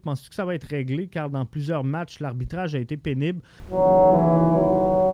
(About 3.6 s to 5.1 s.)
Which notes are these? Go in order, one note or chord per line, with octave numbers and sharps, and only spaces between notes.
D#2 C#3 E3 F#3
E3
F#3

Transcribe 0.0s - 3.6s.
Penses-tu que ça va être réglé? Car dans plusieurs matchs, l'arbitrage a été pénible.